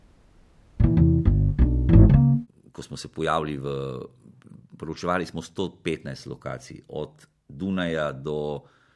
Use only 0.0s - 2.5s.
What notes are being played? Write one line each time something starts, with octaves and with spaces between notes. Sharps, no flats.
A#2 E3
E2 C3
G1 F4
B1 D4
G#1 E2
C#3 A#3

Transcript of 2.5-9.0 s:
ko smo se pojavili v, poročevali smo 115 lokacij, od Dunaja do,